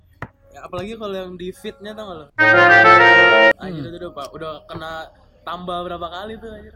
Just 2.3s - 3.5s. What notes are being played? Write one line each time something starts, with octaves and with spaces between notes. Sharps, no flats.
A2 D#4
F3 F4
A2 G4
F3 A4
A2 A#4
F3
A2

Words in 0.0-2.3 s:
Ya, apalagi kalau yang di feednya tau gak lo?